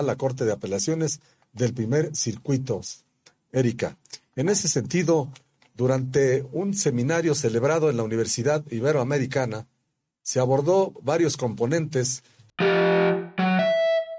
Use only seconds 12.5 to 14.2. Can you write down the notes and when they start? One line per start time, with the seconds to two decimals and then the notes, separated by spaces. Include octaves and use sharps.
12.60 F3 G4
13.39 F#3
13.59 E5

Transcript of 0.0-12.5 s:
a la Corte de Apelaciones del primer circuito. Erika, en ese sentido, durante un seminario celebrado en la Universidad Iberoamericana, se abordó varios componentes.